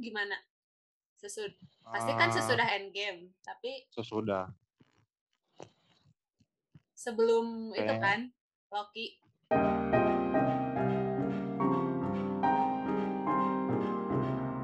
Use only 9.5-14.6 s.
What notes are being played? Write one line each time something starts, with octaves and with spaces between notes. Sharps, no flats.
D#2 C#3 G3 A#3 D#5 G5
A#2 G3 C4 F4 G#4 D#5 G5
C3 D#3 A#3 C#4 D#5 G5
C2 C3 G3 F5 G#5
C#3 G3 A#3
C#3 F3 C4 G4 A#5 C#6
G2 G3 C4
D#3 G#3 C4 G5 A#5
D#3 G3 C4 D#4 G#4
D#3 G3 C4 G#5 C6
A#2 G3 A#3 D#4 G#4
C#2 C3 D#3 A#3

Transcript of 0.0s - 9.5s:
gimana? Sesud pasti kan Ah, sesudah endgame, tapi sesudah sebelum itu Kayak- kan Loki.